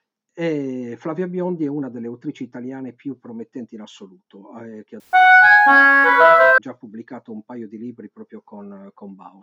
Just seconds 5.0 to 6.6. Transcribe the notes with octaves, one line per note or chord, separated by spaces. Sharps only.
F#5
G#5
C#4
B4
E5
C5